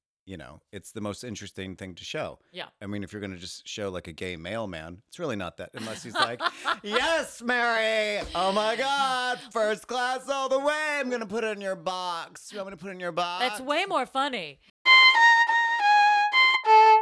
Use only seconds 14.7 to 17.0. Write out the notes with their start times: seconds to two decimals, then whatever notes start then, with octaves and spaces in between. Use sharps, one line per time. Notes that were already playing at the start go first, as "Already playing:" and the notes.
14.87 C6
15.17 A#5
15.49 A#5
15.82 G#5
16.34 C6
16.66 A4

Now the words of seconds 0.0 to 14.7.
You know, it's the most interesting thing to show. Yeah. I mean, if you're going to just show like a gay mailman, it's really not that, unless he's like, yes, Mary. Oh my God. First class all the way. I'm going to put it in your box. You want me to put it in your box? That's way more funny.